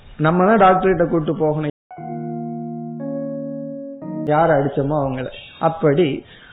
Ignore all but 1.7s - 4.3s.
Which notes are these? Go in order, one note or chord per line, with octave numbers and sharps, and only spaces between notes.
F#5
D#3 A#3 F4 F5
C#4 C#5
D#3 F#3 A#3 D#4 D#5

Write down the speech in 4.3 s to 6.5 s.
யார் அடிச்சோமோ அவங்கள. அப்படி